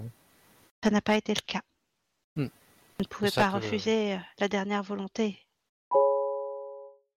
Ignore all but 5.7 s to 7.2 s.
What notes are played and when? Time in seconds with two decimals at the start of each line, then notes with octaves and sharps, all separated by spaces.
5.91 G#4 C#5 G#5 B5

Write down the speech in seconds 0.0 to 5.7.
hein. Ça n'a pas été le cas. Hmm. Je ne pouvais ça pas que- refuser euh, la dernière volonté